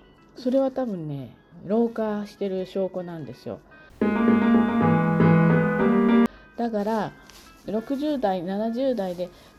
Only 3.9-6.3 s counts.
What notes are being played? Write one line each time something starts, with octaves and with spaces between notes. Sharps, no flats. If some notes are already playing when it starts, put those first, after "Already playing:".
G#3
A#3
G#3
A#3
G#3
A#3
E3 G#3
E3 G#3
G#3 B3
G3 A#3
G3 A#3